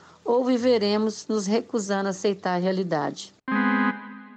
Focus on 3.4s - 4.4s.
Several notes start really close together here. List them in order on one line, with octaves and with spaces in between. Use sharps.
C4 G#3 B3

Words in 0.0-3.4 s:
ou viveremos nos recusando a aceitar a realidade.